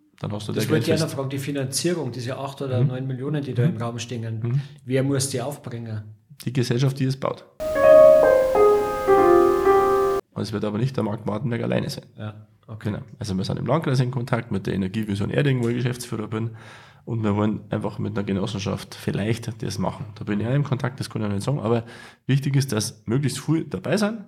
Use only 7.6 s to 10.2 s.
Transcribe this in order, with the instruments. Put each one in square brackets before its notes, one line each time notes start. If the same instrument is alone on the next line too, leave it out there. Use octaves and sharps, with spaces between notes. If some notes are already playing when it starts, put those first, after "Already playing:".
Already playing: [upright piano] D#5
C#5
D#5
C#5
C5
G#4
G4
F4
G4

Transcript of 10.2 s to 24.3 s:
Es wird aber nicht der Markt Wartenberg alleine sein. Ja, okay. Genau. Also wir sind im Landkreis in Kontakt mit der Energievision Erding, wo ich Geschäftsführer bin. Und wir wollen einfach mit einer Genossenschaft vielleicht das machen. Da bin ich auch im Kontakt, das kann ich nicht sagen. Aber wichtig ist, dass möglichst viel dabei sind.